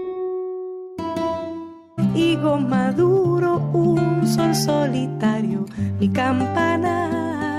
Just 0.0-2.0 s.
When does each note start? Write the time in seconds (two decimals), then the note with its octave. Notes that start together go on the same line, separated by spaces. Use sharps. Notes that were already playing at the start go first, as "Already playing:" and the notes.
Already playing: F#4
0.98 E4
1.16 E4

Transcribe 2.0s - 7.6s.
higo maduro, un sol solitario, mi campana